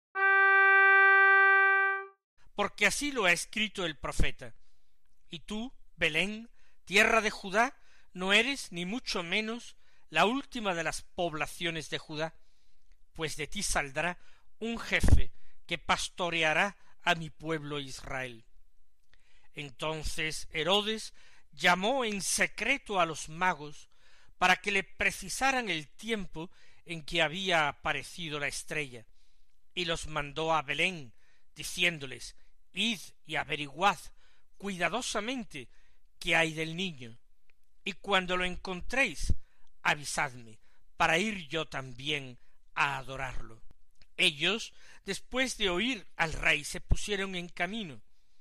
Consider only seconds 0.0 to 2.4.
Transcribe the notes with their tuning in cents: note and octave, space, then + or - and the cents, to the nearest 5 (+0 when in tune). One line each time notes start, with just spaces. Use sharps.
G4 -10